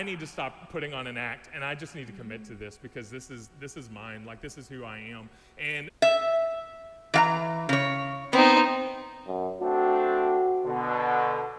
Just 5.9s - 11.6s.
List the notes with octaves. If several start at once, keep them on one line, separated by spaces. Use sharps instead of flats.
E5
E3 F5 A#5
C#3 C#5
B3 C4 D#4
F#2
A3 C4 D4 F#4
B2 D3